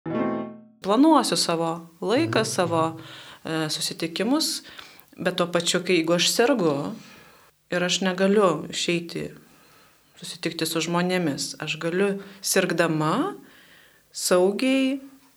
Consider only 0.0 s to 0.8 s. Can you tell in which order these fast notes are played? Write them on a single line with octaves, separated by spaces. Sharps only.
E3 B2 A3 C4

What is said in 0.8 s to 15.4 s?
planuosiu savo laiką, mhm. savo e, susitikimus, bet tuo pačiu, kai jeigu aš sergu ir aš negaliu išeiti susitikti su žmonėmis, aš galiu sirgdama saugiai